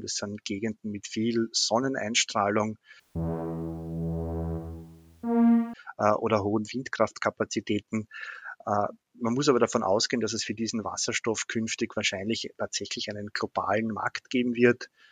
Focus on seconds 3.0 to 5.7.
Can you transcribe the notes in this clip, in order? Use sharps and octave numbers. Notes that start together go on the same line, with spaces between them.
E2
A#3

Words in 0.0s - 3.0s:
Das sind Gegenden mit viel Sonneneinstrahlung